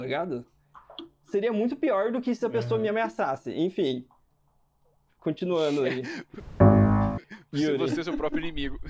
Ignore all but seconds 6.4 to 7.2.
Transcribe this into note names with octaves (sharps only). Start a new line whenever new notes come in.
G#1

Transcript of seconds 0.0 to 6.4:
ligado? Seria muito pior do que se a pessoa me ameaçasse. Enfim. Continuando aí.